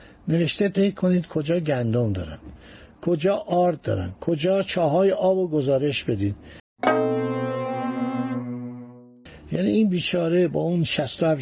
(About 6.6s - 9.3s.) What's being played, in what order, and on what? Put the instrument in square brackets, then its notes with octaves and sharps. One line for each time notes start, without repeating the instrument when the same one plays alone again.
[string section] B2 [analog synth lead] C4 [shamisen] D#4 F#5 [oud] A4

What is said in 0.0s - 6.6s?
نوشته تهی کنید کجا گندم دارن. کجا آرد دارن؟ کجا چاهای آب و گزارش بدید